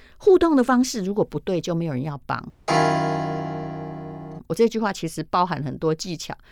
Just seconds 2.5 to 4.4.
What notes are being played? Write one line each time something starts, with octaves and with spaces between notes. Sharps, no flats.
F#2 D#3 E4 F4 G#5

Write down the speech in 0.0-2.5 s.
互动的方式如果不对，就没有人要帮。